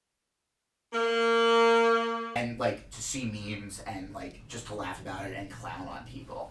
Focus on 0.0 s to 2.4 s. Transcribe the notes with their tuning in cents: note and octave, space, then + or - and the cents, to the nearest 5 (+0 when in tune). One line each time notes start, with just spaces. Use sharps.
A#3 -20